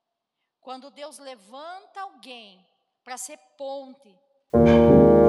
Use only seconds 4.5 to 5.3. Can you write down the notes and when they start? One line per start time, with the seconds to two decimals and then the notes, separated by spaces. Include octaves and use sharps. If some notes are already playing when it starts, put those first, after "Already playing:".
4.54 D#2 A#2
4.88 D#3 G#3 C4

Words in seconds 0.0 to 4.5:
quando Deus levanta alguém para ser ponte